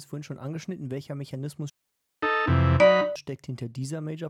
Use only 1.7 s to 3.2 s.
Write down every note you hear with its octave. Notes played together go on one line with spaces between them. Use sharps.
D#4 A4
F2 C3 E3
F#3 D#4 D5 B5